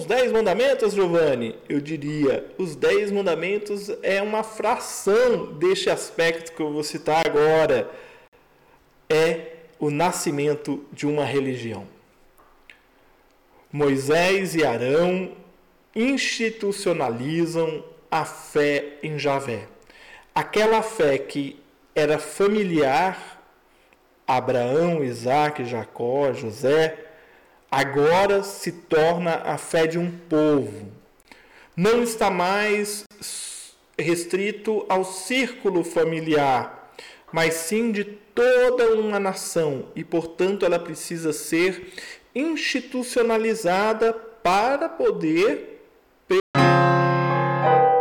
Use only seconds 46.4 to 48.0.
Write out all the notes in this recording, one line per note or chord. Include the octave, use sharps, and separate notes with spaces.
C#3 F3 C4
C#5 G#5
B4 D#5 G5